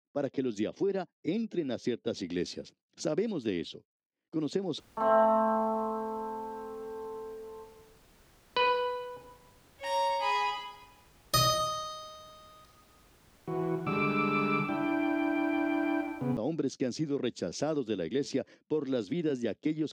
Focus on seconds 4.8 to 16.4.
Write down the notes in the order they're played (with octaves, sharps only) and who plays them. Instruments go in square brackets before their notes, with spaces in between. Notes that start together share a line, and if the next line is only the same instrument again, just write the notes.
[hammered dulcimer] A3 C4
[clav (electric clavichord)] B4
[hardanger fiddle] C#5 A#5
G#4 B5
[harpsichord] D#5
[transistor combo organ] E3 F#4
D3 G3 G#3 D6 E6
D4 E4 G5
C#3 B3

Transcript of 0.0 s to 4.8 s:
para que los de afuera entren a ciertas iglesias. Sabemos de eso. Conocemos